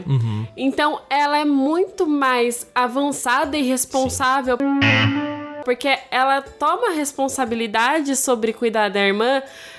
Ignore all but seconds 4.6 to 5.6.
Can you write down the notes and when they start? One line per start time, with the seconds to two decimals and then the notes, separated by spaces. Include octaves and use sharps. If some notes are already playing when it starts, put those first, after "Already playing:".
Already playing: C#4
4.82 A2
4.90 C4
5.03 C#4
5.15 D4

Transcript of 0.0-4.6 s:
Uhum. Então ela é muito mais avançada e responsável, Sim.